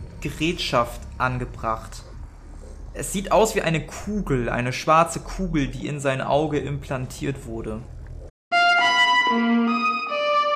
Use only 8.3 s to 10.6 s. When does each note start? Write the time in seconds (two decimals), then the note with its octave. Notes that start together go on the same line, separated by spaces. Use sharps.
8.53 F5
8.81 B5
9.30 A#3
9.69 D#6
10.09 D5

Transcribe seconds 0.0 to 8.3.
Gerätschaft angebracht. Es sieht aus wie eine Kugel, eine schwarze Kugel, die in sein Auge implantiert wurde.